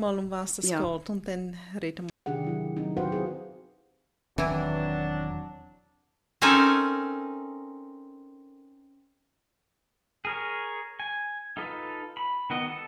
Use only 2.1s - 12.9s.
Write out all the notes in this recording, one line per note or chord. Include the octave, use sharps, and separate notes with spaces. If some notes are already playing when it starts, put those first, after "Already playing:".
C3 D#3 D4 G4 G#4 F#5
F#3 E4 G4
F#3 C4 D#4
F#4 G4 B4 C5 F5 F#5
C4 E4 F#4 G#4
E1 D#3 E3 F#3 C4 D4 E4
C4 C#4 D#4 A4 A#4 G#5
G#4 A#4 C#5
G#5
D#4 F4 A4 B4
B5
D#3 B3 F#4 D#5
A4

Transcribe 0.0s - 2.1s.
mal, um was das Ja. geht und dann reden